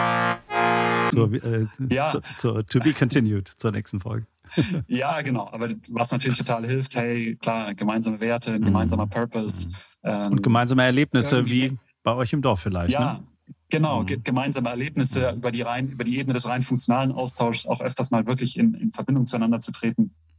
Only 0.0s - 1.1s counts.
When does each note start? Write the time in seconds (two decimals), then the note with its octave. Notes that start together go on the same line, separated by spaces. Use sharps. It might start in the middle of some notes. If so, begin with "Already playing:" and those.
Already playing: A#2 F3 A#3
0.50 A#2 F3 A#3 G#4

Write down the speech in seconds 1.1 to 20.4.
Zur, äh, ja. Zur, zur, to be continued zur nächsten Folge. ja, genau. Aber was natürlich total hilft, hey, klar, gemeinsame Werte, ein gemeinsamer mhm. Purpose. Ähm, und gemeinsame Erlebnisse wie bei euch im Dorf vielleicht. Ja, ne? Genau, mhm. gemeinsame Erlebnisse über die rein, über die Ebene des rein funktionalen Austauschs auch öfters mal wirklich in, in Verbindung zueinander zu treten.